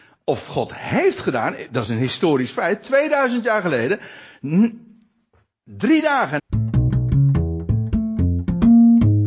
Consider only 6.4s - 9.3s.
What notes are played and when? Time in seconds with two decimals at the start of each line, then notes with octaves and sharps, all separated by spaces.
6.53 A2
6.74 B1
6.92 B1
7.12 C#3
7.35 E2
7.69 A2
7.93 A3
8.19 F2
8.48 F3
8.62 A#3
9.01 G#2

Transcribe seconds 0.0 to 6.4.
of God heeft gedaan, dat is een historisch feit, 2000 jaar geleden, drie dagen